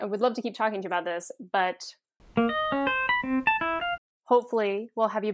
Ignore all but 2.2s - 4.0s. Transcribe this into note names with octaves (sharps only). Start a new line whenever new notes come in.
A#3
D#5
C#4
C5
B5
C4
A5
E4
F5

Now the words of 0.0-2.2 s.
would love to keep talking to you about this, but